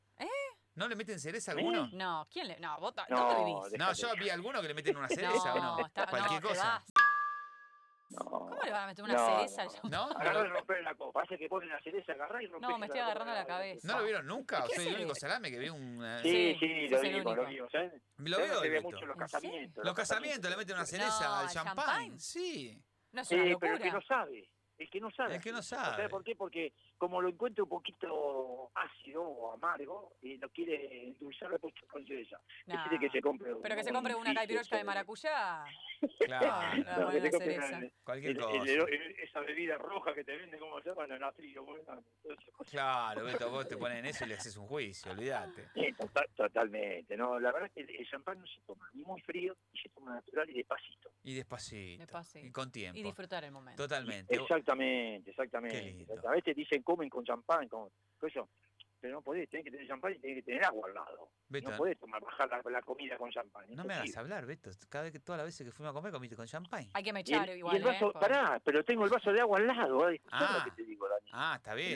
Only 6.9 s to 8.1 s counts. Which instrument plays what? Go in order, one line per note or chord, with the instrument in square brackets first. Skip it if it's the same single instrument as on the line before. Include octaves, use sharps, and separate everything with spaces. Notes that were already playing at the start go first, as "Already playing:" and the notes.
[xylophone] D6 G#6